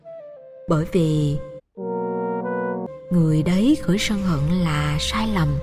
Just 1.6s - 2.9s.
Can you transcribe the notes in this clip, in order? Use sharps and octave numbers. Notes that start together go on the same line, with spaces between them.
B2 F#3 A#3 A#4
B4